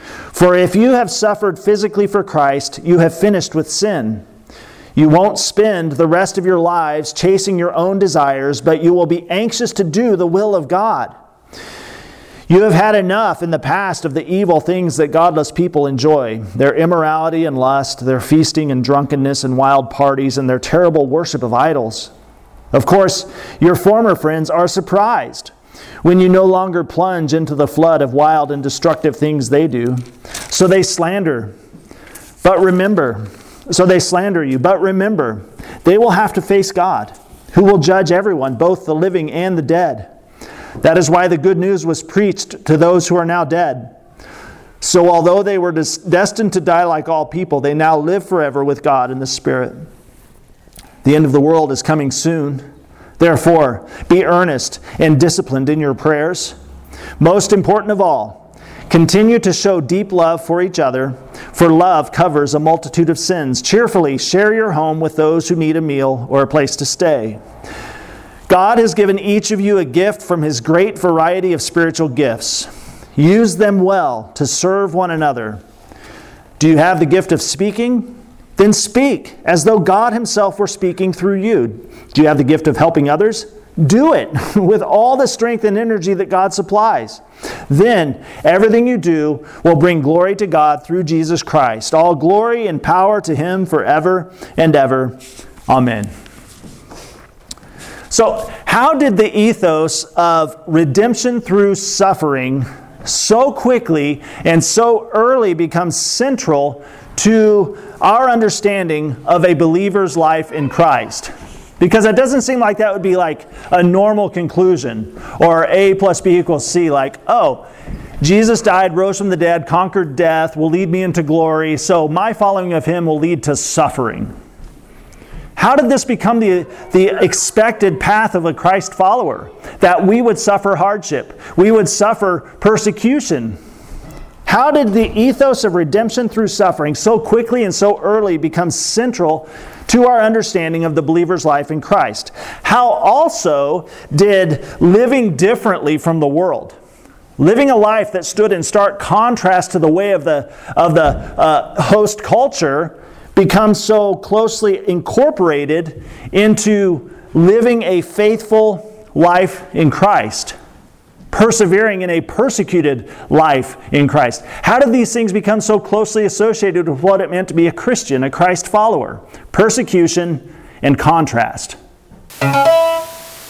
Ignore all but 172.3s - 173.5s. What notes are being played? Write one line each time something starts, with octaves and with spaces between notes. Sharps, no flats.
C#3
C#4
E4